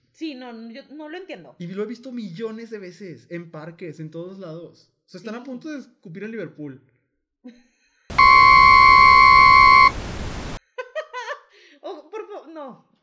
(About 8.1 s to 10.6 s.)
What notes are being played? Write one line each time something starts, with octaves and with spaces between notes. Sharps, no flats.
C6 C#6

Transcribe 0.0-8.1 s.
Sí, no, yo no lo entiendo. Y lo he visto millones de veces, en parques, en todos lados. O sea, están Sí. a punto de escupir en Liverpool.